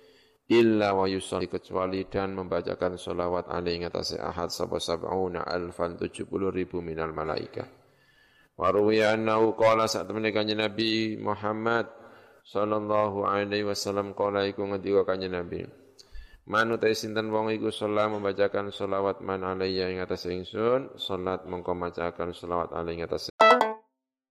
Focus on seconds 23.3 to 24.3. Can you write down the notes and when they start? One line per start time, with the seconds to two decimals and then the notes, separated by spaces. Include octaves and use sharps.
23.40 A3 E5
23.51 B3
23.61 A3